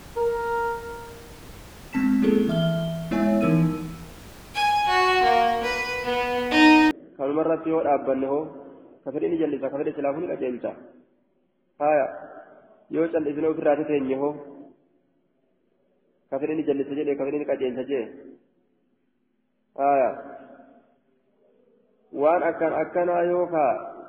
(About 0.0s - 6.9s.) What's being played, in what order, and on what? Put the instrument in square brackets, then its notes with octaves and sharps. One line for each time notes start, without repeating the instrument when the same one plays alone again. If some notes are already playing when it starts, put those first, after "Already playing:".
[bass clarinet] A#4
[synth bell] G#3 B3 C4 A5 B6 E7
G#3 A#3 E4 G#4 A4
E3 E5 F6 G7
G#3 B3 E4 C#5 E5 G#5
E3 D#4 A#4 E6 D#7
[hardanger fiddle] G#5
F#4
A#3
B4
B3
D#4